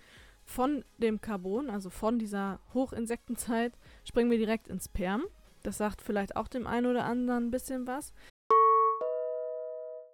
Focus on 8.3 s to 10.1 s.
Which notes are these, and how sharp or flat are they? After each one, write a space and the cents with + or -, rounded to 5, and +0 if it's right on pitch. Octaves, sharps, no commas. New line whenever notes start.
A4 +30 C#6 +0
B4 +0 D#5 +25